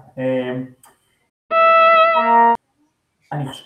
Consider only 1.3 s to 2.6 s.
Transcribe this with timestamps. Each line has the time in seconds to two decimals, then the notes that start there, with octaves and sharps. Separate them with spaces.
1.53 E5
2.16 A#3 A#5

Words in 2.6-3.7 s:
אני,